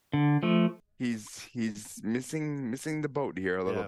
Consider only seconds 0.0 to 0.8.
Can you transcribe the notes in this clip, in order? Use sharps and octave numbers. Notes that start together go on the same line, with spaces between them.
D3
F3 A3